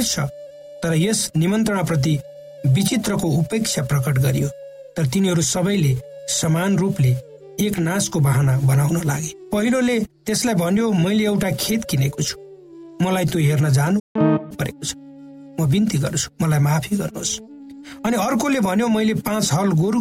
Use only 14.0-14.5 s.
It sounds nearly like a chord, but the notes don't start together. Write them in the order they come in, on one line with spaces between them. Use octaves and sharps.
A3 D#4 D#3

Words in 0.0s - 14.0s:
छ। तर यस निमन्त्रणाप्रति विचित्रको उपेक्षा प्रकट गरियो। तर तिनीहरू सबैले समान रूपले एक नाचको बाहना बनाउन लागे। पहिलोले त्यसलाई भन्यो मैले एउटा खेत किनेको छु। मलाई त्यो हेर्न जानु